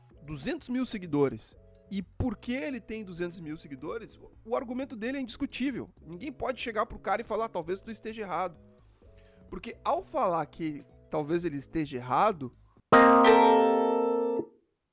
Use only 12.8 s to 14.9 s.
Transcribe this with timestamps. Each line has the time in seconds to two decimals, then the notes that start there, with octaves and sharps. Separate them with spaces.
12.92 A#3 C4 D#5
13.24 G4 A4 A#4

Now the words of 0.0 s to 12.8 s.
200 mil seguidores. E porque ele tem 200 mil seguidores, o argumento dele é indiscutível. Ninguém pode chegar pro cara e falar, talvez tu esteja errado. Porque ao falar que talvez ele esteja errado,